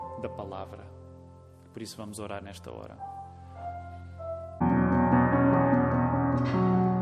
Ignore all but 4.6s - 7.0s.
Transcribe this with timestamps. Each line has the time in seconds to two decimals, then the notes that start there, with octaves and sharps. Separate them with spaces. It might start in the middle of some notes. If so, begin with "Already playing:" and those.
Already playing: E2 B2 F#3 C#4
4.72 B2
4.92 B2
5.12 B2
5.33 C#4
5.52 E2
5.73 B2
5.93 B2
6.13 C#4
6.33 B2
6.54 F#3
6.73 F#4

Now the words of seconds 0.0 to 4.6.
da palavra. Por isso vamos orar nesta hora.